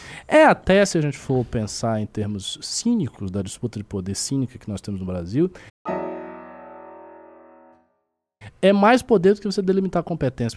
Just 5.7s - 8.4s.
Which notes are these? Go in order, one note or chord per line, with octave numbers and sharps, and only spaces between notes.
E2 F#3 D#5 E5 A5 D#6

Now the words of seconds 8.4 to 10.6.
é mais poder do que você delimitar a competência.